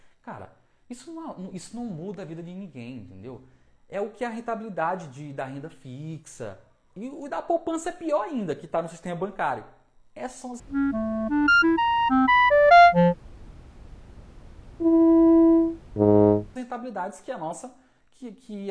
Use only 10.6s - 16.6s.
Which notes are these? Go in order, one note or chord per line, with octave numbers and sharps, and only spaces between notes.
C#4
A3
D4
F6
E4
A#5
C4
B5
D5
F5
F3
E4
G#2